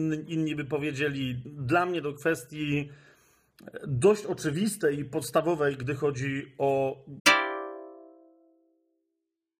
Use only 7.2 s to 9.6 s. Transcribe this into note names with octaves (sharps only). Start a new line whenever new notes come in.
E4 G4 C5 D5 F5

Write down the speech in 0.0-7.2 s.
inni, by powiedzieli, dla mnie do kwestii dość oczywistej i podstawowej, gdy chodzi o